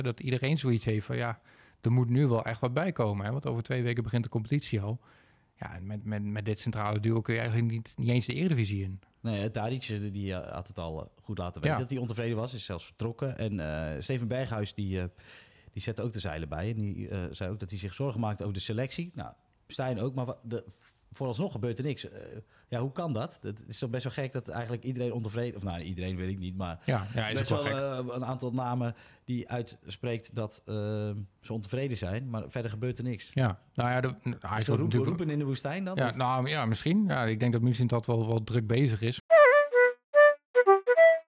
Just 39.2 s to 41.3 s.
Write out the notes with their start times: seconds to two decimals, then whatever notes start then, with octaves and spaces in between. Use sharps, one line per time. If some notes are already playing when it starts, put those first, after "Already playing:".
39.31 E5
39.37 D5
39.45 B4
39.52 D5
39.72 B4
40.14 D5
40.55 B4
40.66 G4
40.87 B4
40.96 E5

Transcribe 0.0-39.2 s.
Dat iedereen zoiets heeft van... ja, er moet nu wel echt wat bij komen. Hè? Want over twee weken begint de competitie al. Ja, en met, met, met dit centrale duo kun je eigenlijk niet, niet eens de Eredivisie in. Nee, Tadic die, die eh, had het al eh, goed laten weten Ja. dat hij ontevreden was. Is zelfs vertrokken. En eh, Steven Berghuis die, die zette ook de zeilen bij. En die zei ook dat hij zich zorgen maakte over de selectie. Nou, Stijn ook. Maar de, vooralsnog gebeurt er niks. Eh, ja, hoe kan dat? Het is toch best wel gek dat eigenlijk iedereen ontevreden... Of nou, iedereen weet ik niet, maar... Ja, ja is best wel eh, een aantal namen die uitspreekt dat eh, ze ontevreden zijn. Maar verder gebeurt er niks. Ja, nou ja, de, hij Is is roepen, in de woestijn dan? Ja, Of- nou ja, misschien. Ja, ik denk dat München dat wel, wel druk bezig is.